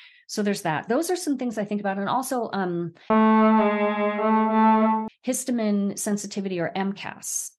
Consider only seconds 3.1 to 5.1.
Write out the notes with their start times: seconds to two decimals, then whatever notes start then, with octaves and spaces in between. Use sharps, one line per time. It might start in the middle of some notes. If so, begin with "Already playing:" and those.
Already playing: A3
3.59 G#3
4.21 A3
4.51 A3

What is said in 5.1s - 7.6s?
histamine sensitivity or MCAS.